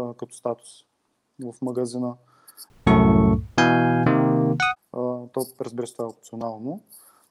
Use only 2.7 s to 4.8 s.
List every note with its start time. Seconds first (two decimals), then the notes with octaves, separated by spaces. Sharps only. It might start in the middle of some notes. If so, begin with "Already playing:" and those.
2.87 C2 F#2 A2 A3 A4 C#6
3.58 B2 E3 F5 G#5 G6
4.06 C3 D#3 A#3
4.60 F#5 D#6